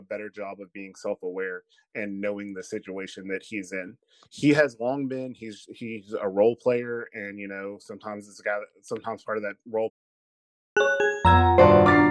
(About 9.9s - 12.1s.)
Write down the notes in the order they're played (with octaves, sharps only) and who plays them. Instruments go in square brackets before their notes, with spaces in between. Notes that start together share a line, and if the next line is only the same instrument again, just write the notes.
[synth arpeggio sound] G#4 C#5 [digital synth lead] F#6
[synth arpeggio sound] G#4 [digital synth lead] G#6
[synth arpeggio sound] F2 E6 G#6 [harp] B3 F4 [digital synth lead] A#5
[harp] D#1 F#4 [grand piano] G2 D5 A5 [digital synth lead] C5
[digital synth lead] D4 [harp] A#5 F6 B6 [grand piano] D6 A6 C7